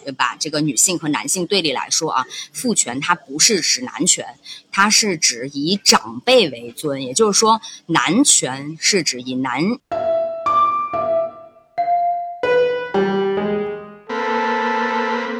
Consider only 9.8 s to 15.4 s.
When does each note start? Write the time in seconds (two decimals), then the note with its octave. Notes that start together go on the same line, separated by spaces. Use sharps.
9.92 E5
10.46 D6
10.93 E5
11.78 F5
12.43 B4
12.94 G3
13.37 G#3
14.10 A#3 C4 A4 B4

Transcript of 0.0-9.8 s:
把这个女性和男性对立来说啊，父权它不是指男权，它是指以长辈为尊，也就是说男权是指以男